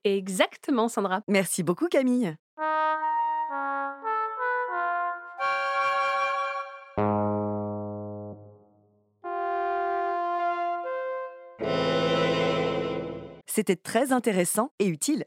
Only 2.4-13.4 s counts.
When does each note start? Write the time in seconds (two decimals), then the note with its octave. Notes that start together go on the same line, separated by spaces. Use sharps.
2.60 D#4
3.02 A#5
3.51 C#4
4.04 A4
4.39 B4
4.71 F4
5.39 C#5 G5 C#6 F6
6.98 G#2
9.25 F4 G4
10.39 F5
10.85 C5
11.60 C#2 A2 E3 C4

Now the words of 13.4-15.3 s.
C'était très intéressant et utile.